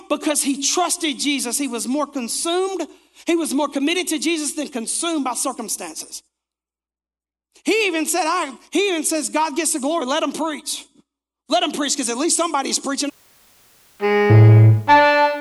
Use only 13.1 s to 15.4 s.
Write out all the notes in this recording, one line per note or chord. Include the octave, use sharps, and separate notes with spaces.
G#3
A2
D4 A5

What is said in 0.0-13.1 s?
Because he trusted Jesus. He was more consumed, he was more committed to Jesus than consumed by circumstances. He even said, I, he even says, God gets the glory. Let him preach. Let him preach because at least somebody's preaching.